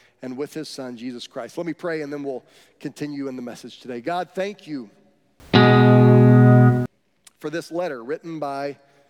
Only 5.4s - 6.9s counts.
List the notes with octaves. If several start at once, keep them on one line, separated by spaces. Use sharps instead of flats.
B2 G#3